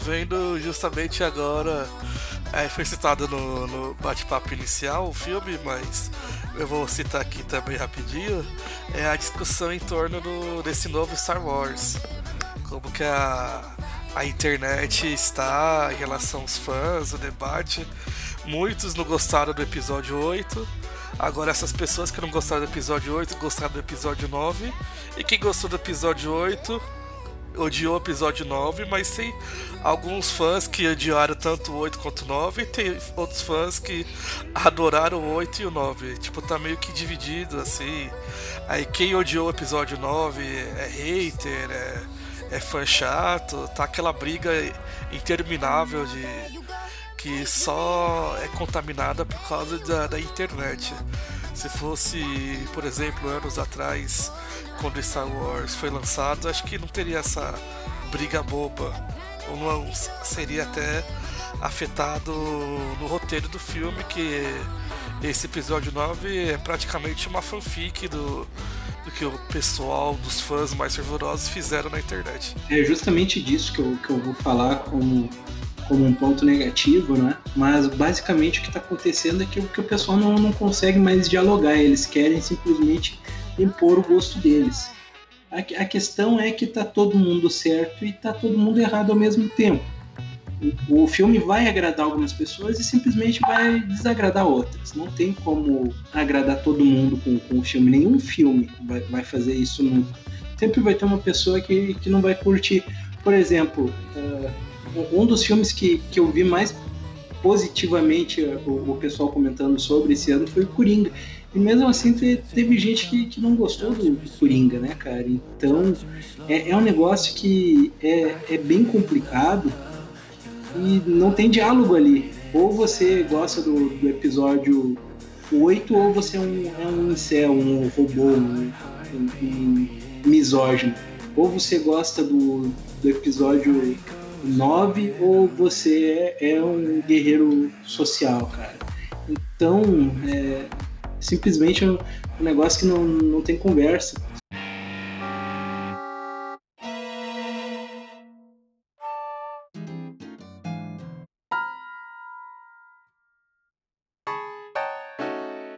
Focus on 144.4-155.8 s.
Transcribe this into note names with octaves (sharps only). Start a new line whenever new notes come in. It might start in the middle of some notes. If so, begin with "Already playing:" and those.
G2 A#4
C#4 G4
A#3 B4 E5 A#5
D5 A5
E3 G3 G#3 D#4
G3 C4 D4 G4 G#4
A3 C#4 D#4 F4 A#4
F#2 D5 F#5
G#2 E3 F#3 D4 F5 G#5
E2 B2 D3 C5
A#5 B5 F6
G#4 A5 B5 C#6 D#6
C#5 D#5 F#5 G5 A5 A#5
A3 C#4 D#4 F#4 A4